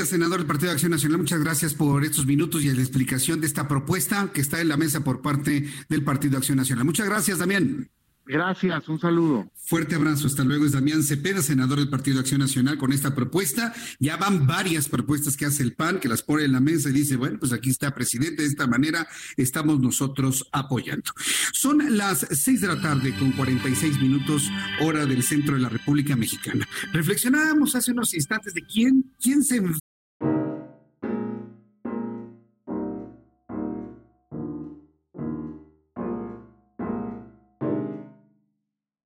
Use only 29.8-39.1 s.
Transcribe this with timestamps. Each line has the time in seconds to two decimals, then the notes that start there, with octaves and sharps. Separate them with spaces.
30.21 D2 C3 D#3 A#3 D#4
31.02 A#2 G#3 C4
31.85 A#2 G#3 C4
32.67 C2 A#2 G3 C4 D#4
33.49 C2 A#2 G3 C4 D#4
34.31 D#2 D3 F3
35.14 D#2 D3 F3
35.96 C2 A#2 F3 G#3
36.79 C2 A#2 F3 G#3
37.61 C3 D#3 G#3 D4